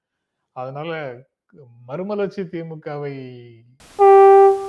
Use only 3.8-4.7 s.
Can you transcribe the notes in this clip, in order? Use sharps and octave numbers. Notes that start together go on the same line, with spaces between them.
G4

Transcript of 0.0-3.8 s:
அதனால மறுமலர்ச்சி திமுகவை